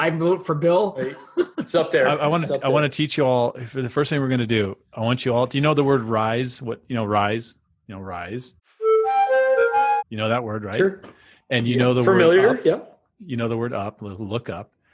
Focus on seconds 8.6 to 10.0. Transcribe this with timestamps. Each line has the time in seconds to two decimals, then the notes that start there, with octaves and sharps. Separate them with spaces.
8.81 A4
9.04 G5
9.28 C5
9.56 A#4
9.72 G#5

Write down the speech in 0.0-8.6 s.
I vote for Bill. It's up there. I, I want to. I want to teach you all. For the first thing we're going to do, I want you all. Do you know the word rise? What you know, rise. You know, rise.